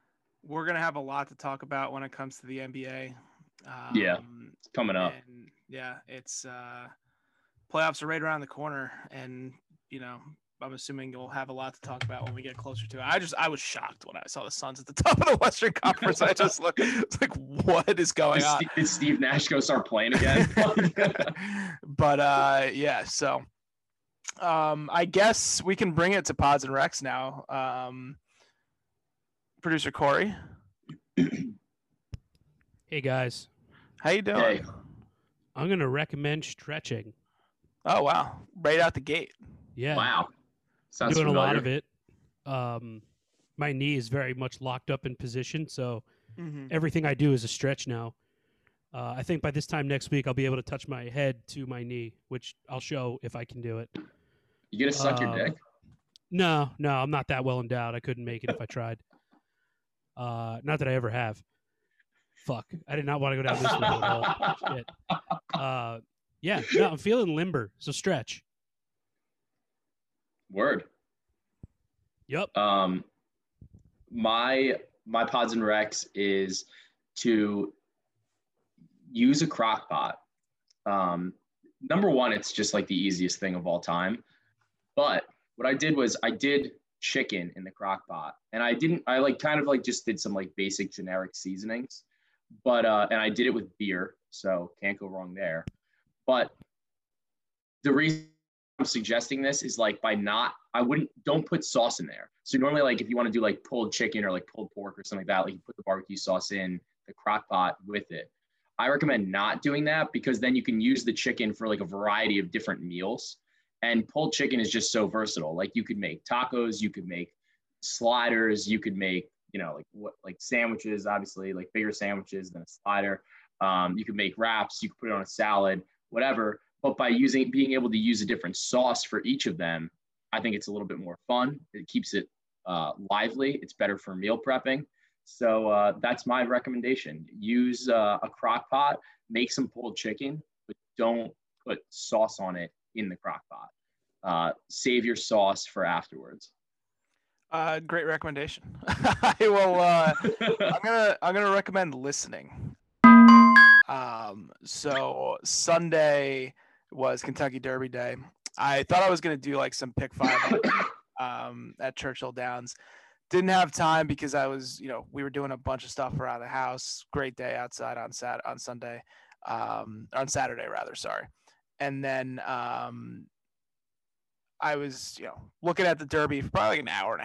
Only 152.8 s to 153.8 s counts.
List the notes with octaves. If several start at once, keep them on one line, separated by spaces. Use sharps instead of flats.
A#3
C6
G#6